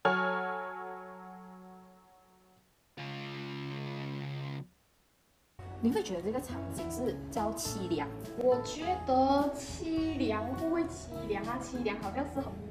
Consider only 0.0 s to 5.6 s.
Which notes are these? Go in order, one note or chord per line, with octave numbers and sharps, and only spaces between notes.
F#3 A4 C#5 G#5 F6
C#2 F4